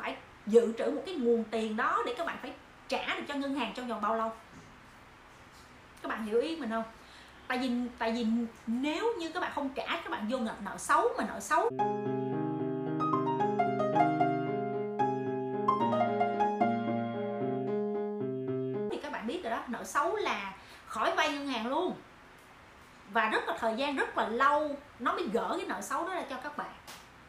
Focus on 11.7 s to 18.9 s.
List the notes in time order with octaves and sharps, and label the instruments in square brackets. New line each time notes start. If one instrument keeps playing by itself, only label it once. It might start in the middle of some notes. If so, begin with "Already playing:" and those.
Already playing: [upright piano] C3
G#3 G#5
C3
D#3
C3
D#3
D#6
C3 C6
A#5
G#3 G#5
F5
C3
D#5
D#3 G#5
F5
C3 F5
G#3
G#3
C3 G#5
C3
G#3
C6
A#2 A#5
D#5
F5
G#3
F5
G#3
G#5
A#2 F5
A#2
G#3
C3
G#3
G#3
C3
C3
G#3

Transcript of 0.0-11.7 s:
phải dự trữ một cái nguồn tiền đó để các bạn phải trả được cho ngân hàng trong vòng bao lâu. Các bạn hiểu ý mình không? Tại vì tại vì nếu như các bạn không trả, các bạn vô ngập nợ xấu mà nợ xấu